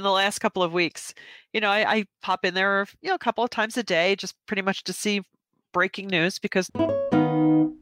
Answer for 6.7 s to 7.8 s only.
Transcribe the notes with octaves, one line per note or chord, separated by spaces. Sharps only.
B3 E4
C#5
D#3 B3 D#4 F5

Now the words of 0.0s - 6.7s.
the last couple of weeks, you know, I, I pop in there, you know, a couple of times a day, just pretty much to see breaking news because